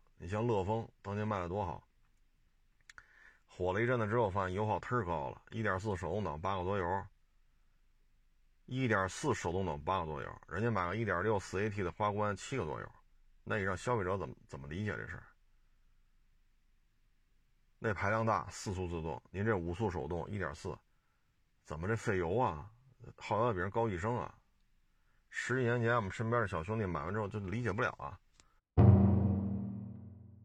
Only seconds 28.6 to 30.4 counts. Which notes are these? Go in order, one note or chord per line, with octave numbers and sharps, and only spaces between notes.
F#2 A#2 G3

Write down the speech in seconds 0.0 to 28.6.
你像乐风，当年卖的多好。火了一阵子之后，发现油耗忒高了，一点四手动挡八个多油，一点四手动挡八个多油，人家买个一点六四 AT 的花冠七个多油，那你让消费者怎么怎么理解这事儿？那排量大，四速自动，您这五速手动一点四，怎么这费油啊？耗油比人高一升啊！十几年前我们身边的小兄弟买完之后就理解不了啊，